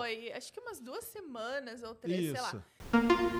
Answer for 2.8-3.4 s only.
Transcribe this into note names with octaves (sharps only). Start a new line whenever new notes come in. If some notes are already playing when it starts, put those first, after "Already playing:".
A#3
F4